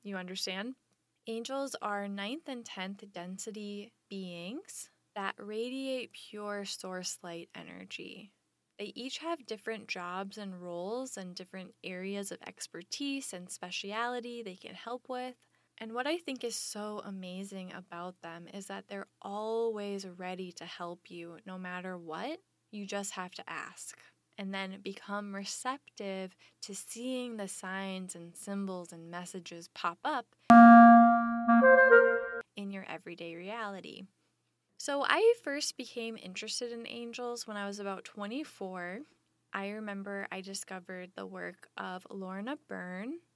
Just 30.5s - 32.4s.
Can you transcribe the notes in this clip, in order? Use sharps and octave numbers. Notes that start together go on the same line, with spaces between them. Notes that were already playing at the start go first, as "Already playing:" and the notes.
Already playing: A#3
A#3
C5
C5
A#4